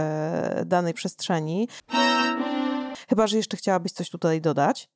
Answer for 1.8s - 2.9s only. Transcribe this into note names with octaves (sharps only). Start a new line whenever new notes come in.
B3 C#4 E4 A#5 E6 G6
C4 D4